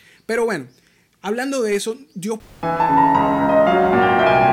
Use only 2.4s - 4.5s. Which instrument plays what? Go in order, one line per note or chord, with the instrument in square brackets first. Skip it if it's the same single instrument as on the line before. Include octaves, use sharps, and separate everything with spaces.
[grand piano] E3 G#5
A5
C#3
A#5
C#2 A#5
C#2
D#5
F#3 F5
F#5
A#2
G5
C2 G5
G#5
G5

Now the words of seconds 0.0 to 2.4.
Pero bueno, hablando de eso, Dios